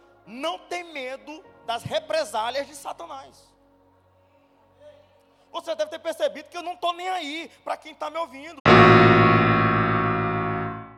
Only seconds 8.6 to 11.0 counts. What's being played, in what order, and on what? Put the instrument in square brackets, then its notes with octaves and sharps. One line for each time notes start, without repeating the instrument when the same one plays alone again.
[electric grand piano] A1 A#2 F#4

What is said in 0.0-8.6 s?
não tem medo das represálias de Satanás. Você deve ter percebido que eu não estou nem aí para quem está me ouvindo,